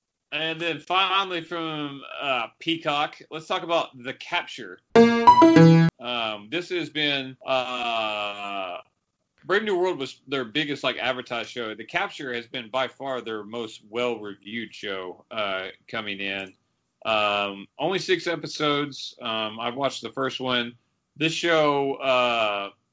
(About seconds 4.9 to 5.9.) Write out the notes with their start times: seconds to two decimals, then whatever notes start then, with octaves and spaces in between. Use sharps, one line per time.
4.95 A#3
5.27 B5
5.42 E4
5.56 E3